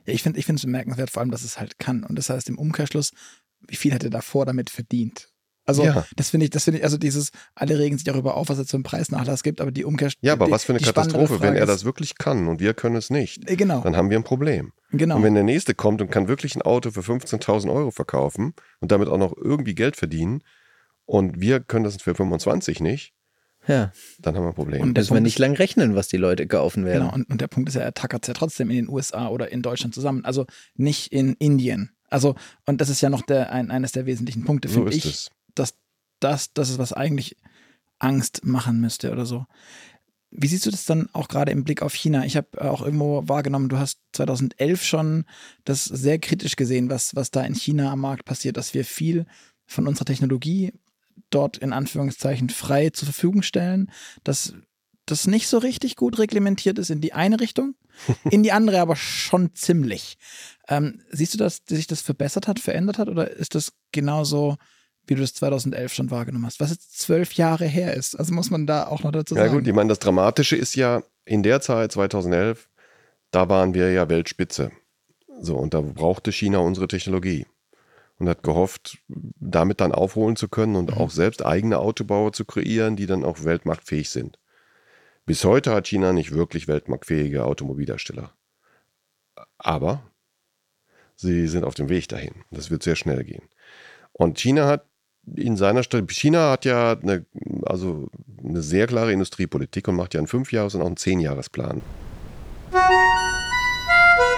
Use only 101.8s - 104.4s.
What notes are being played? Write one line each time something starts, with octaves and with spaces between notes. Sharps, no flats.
F#4
A#5
F#6
B5
F5
B4